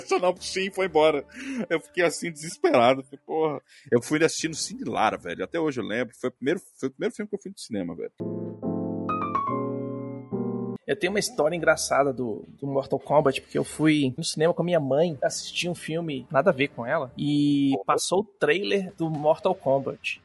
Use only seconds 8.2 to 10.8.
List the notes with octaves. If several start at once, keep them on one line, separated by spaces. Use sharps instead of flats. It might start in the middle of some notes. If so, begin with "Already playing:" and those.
Already playing: A2 F3 G#3 B3
G#2 F3 A3 C4
D#6
D6
C#6
B2 G#3 C#4 C6
B2 G3 A#3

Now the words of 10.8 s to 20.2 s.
Eu tenho uma história engraçada do, do Mortal Kombat, porque eu fui no cinema com a minha mãe assistir um filme, nada a ver com ela, e passou o trailer do Mortal Kombat.